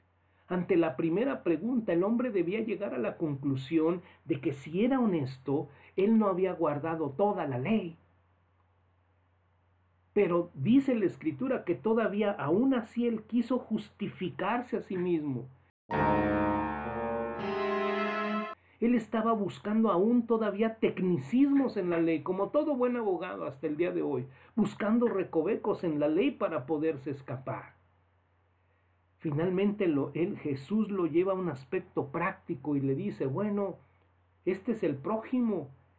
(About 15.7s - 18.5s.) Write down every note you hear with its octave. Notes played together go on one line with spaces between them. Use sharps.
D2 G#2 A3 A#5
A#2
G#3 F4 G4 E5